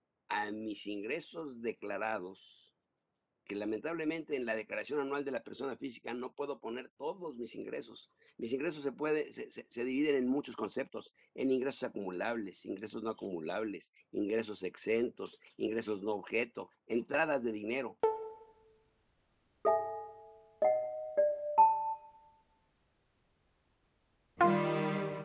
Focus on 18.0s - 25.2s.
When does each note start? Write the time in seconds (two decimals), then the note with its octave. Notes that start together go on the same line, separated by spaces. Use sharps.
18.03 A4
19.65 A4 E5 G#5
20.62 D#5 F#5
21.17 D5
21.58 A5
24.41 D#3 G3 F4